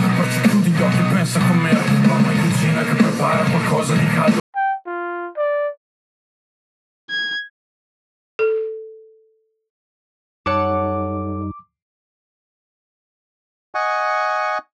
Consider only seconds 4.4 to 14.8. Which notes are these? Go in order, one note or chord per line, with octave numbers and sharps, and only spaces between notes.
G5
F4
D5
G#6
A4
F#2 G3 D#4 A4 C#5 F#5 D6
D#5 F#5 G#5 C#6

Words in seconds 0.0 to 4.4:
Perciò chiudi gli occhi e pensa com'era Mamma in cucina che prepara qualcosa di caldo.